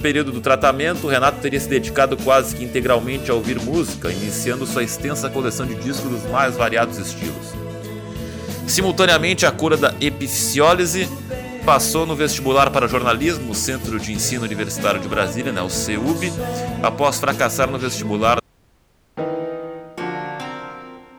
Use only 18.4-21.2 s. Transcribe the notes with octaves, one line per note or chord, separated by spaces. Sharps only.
D#3 E3 D#4
D3 F3 A#3 D4 F#4
C4 A#4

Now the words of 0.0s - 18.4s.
o período do tratamento, Renato teria se dedicado quase que integralmente a ouvir música, iniciando sua extensa coleção de discos dos mais variados estilos. Simultaneamente, a cura da epifisiólise passou no vestibular para jornalismo no Centro de Ensino Universitário de Brasília, né, o CEUB, após fracassar no vestibular